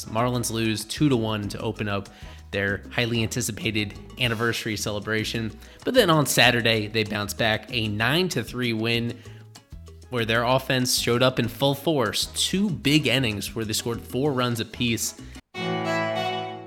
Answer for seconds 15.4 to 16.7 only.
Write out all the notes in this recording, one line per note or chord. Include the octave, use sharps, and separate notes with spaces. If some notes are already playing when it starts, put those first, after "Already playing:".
A2 E3 F#4 F#5
E4 E5
F#4 F#5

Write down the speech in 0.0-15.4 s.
Marlins lose two to one to open up their highly anticipated anniversary celebration. But then on Saturday, they bounce back a 9 to 3 win where their offense showed up in full force. Two big innings where they scored four runs apiece